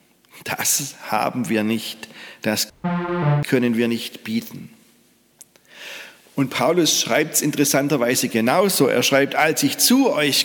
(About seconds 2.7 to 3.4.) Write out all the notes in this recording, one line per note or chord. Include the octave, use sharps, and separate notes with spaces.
F3
F3
D3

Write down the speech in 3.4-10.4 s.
können wir nicht bieten. Und Paulus schreibt es interessanterweise genauso. Er schreibt, als ich zu euch